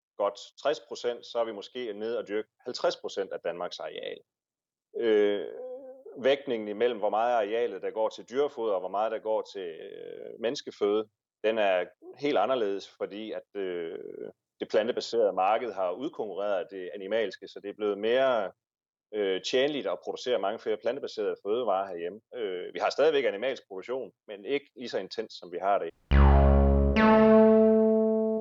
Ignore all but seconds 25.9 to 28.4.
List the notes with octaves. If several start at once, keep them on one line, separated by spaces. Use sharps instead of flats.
C#2
A3